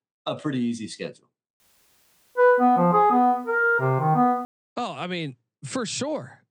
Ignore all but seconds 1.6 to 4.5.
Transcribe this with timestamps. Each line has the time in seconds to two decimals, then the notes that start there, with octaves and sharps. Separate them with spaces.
2.38 B4
2.60 B3
2.77 F3
2.93 G#4
3.11 B3
3.46 A#4
3.80 C3
4.00 D#3
4.15 B3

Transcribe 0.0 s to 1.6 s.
a pretty easy schedule.